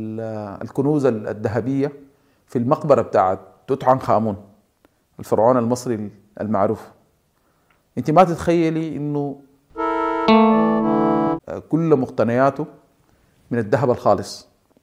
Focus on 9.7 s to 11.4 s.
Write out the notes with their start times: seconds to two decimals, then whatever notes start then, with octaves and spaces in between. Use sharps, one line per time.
9.77 E4 A4 A#4
10.28 A3 A#3
10.50 E3 D5
10.80 D3 E3 E4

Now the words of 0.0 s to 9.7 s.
الكنوز الذهبية في المقبرة بتاعت توت عنخ آمون الفرعون المصري المعروف. أنت ما تتخيلي إنه